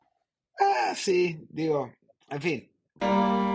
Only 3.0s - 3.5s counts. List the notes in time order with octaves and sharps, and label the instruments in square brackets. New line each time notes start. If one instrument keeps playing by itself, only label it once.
[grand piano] G3 A#3